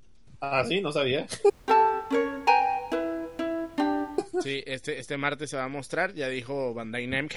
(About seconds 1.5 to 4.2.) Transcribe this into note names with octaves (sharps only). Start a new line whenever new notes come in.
G4 A4 A5
C#4 A#4 C#5
B4 G5 G#5 A#5
E4 B4
E4
D4 G4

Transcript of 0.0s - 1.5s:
Ah, sí, no sabía.